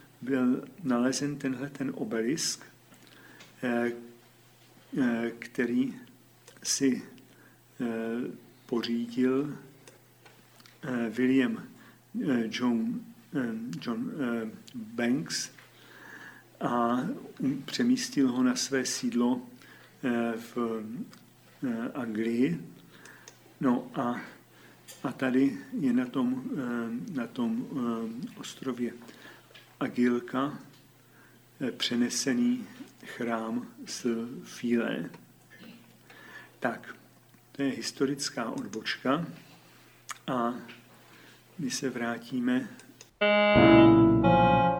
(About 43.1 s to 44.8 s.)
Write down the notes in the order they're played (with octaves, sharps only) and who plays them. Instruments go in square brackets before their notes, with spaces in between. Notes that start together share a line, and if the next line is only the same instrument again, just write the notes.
[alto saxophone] G#3
[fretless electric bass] B1 A#2 C#3 [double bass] E4
[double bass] F3 [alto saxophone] C#4